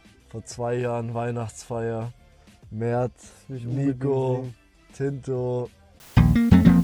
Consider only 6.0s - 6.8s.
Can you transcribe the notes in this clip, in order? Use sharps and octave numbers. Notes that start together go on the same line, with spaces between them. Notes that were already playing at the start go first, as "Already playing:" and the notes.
A#1 D#2
A#3
F2 F#3 A3 C4
E1 F3 A#3 C4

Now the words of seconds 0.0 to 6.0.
vor zwei Jahren Weihnachtsfeier, Ich Nico, Tinto,